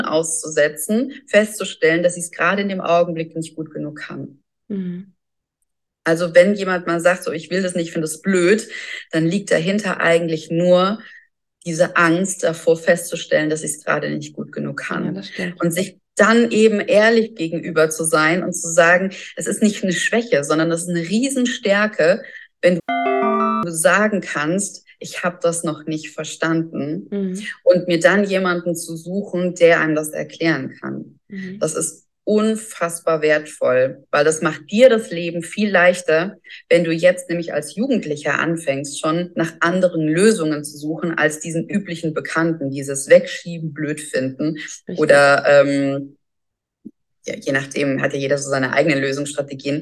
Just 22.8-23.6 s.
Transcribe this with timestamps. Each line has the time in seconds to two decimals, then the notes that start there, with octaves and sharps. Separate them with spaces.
22.88 C4 F5
23.06 G4 E5
23.22 A3 D6
23.34 D6
23.40 A3 E6